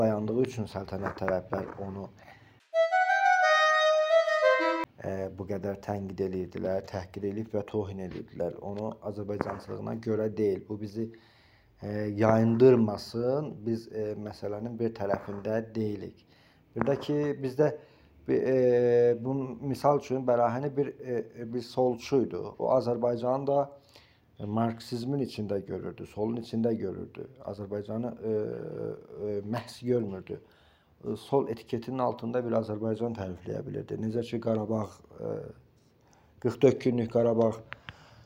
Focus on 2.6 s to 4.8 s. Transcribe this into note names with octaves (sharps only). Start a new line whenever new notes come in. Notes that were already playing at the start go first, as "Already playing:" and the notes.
E5
F#5
G5
F#5
D#5
E5
D#5
C5
E4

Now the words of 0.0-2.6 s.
dayandığı üçün səltənət tərəflər onu